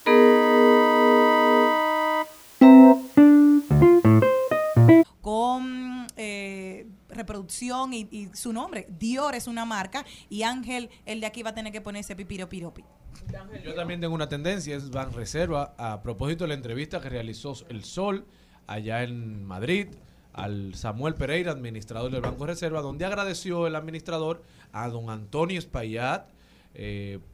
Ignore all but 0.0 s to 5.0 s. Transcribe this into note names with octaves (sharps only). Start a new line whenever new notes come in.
B3 D#4 G#4 A#4 B5
C4 B4 E5 A#5
D4
D2
F4
A2
C5
D#5
A#2
E4